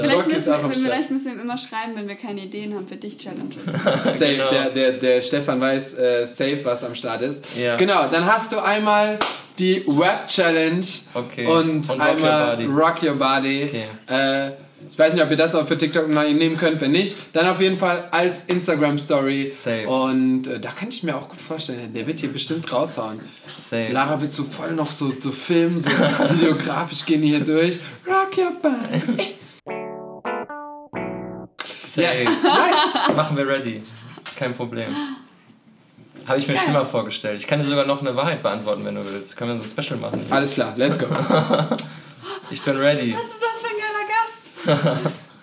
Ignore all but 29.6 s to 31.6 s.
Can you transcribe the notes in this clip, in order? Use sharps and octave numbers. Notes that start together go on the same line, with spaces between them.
D3 F#3 A3
G#3 A#3 B3 F4 A4 B4
D4
B1 A2 E3 F#3 A3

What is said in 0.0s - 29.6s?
Vielleicht Rock ist müssen, auch am wir, Start. vielleicht müssen wir ihm immer schreiben, wenn wir keine Ideen haben für dich Challenges. Safe, Genau. der, der, der Stefan weiß äh, safe, was am Start ist. Ja. Genau, dann hast du einmal die Web Challenge Okay. und, Und Rock einmal Your Body. Rock Your Body. Okay. Äh, ich weiß nicht, ob ihr das auch für TikTok nehmen könnt, wenn nicht. Dann auf jeden Fall als Instagram Story. Safe. Und äh, da kann ich mir auch gut vorstellen, der wird hier bestimmt raushauen. Safe. Lara wird so voll noch so, so filmen, so videografisch gehen die hier durch. Rock Your Body.